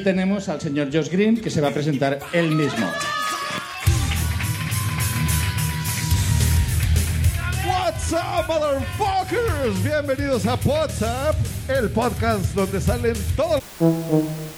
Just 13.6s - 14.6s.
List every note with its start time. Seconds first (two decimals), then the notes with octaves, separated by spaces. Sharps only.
13.81 E3
14.10 D#3